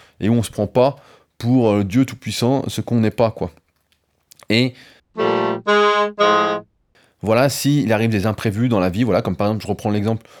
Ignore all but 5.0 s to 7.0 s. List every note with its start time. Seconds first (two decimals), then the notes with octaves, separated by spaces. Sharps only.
5.17 A#2 F3 G3 A3
5.68 G#3
6.19 A2 F3 G#3